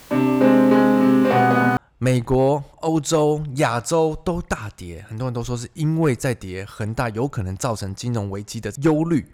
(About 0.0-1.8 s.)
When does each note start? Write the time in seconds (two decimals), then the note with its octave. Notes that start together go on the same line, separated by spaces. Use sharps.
0.11 C3 D4
0.41 G#3 C4
0.71 G#3
1.00 C3
1.25 C4
1.31 B2 B3
1.51 B3
1.61 B2